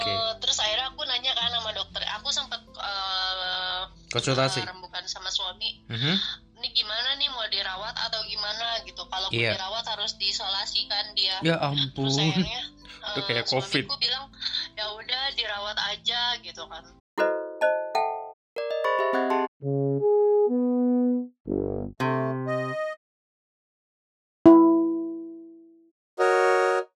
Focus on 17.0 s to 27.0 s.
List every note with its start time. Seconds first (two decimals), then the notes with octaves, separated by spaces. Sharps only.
17.18 E4 F#4 A4 B4 C5 D#5
17.61 C5 D#5 A5
17.95 A4 E5 F#5 G5 A5
18.56 A#4 D5
18.71 D#5
18.84 G#4 C5 B5 C#6 A6
18.99 G4 E5
19.13 C4 D#5 F#5 F#6 G#6
19.30 G4 G#4 A5 C6
19.62 C#3
20.01 G#4
20.48 B3
21.46 G1
22.00 C3 A3
22.47 D#5
24.46 E4
26.19 F#4 A#4 C#5 D#5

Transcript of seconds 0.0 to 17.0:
Eh, terus akhirnya aku nanya kan sama dokter. Aku sempat eh, Konsultasi. rembukan sama suami. Mhm. Ini gimana nih mau dirawat atau gimana gitu? Kalau aku Iya. dirawat harus diisolasi kan dia. Ya Terus ampun. akhirnya Itu kayak COVID. suamiku bilang ya udah dirawat aja gitu kan.